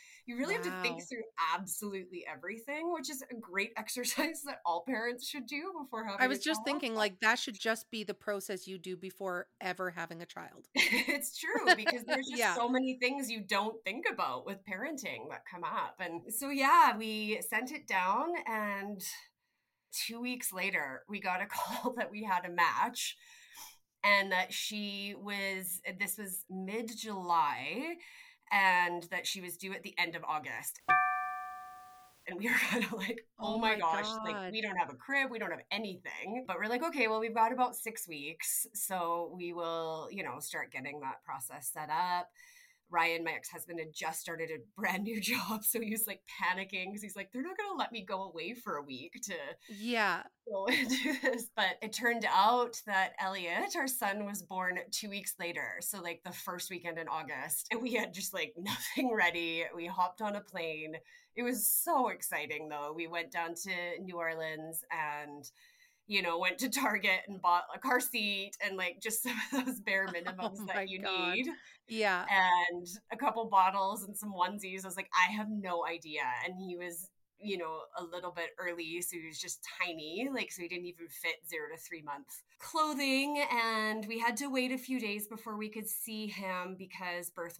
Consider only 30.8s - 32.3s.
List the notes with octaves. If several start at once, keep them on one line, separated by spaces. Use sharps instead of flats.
F#5 D6 G6 A6 D7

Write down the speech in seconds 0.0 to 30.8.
you really have to think through absolutely everything which is a great exercise that all parents should do before having I was just thinking like that should just be the process you do before ever having a child. it's true because there's just Yeah. so many things you don't think about with parenting that come up. And so, yeah, we sent it down, and two weeks later, we got a call that we had a match and that she was, this was mid July. And that she was due at the end of August.